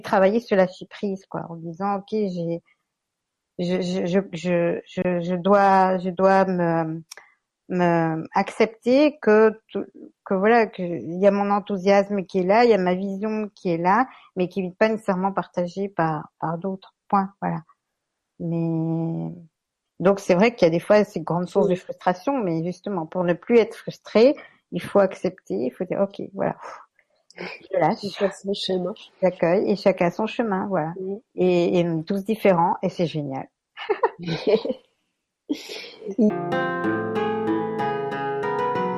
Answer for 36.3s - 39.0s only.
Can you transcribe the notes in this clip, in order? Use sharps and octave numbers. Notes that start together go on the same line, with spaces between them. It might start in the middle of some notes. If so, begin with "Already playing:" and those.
Already playing: D3 F3 G4
C4
A2
A3 G#4
E3
C#3 G#4
C#3 G#4
B3 A#4
B4
F#3 B4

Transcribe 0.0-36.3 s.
travailler sur la prise quoi en disant ok j'ai je, je, je, je dois je dois me, me accepter que que voilà qu'il y a mon enthousiasme qui est là il y a ma vision qui est là mais qui n'est pas nécessairement partagée par par d'autres points voilà mais donc c'est vrai qu'il y a des fois ces grandes sources de frustration, mais justement pour ne plus être frustré, il faut accepter, il faut dire ok voilà, je lâche. Chacun son chemin. J'accueille et chacun son chemin, voilà. Et, et, tous différents et c'est génial. il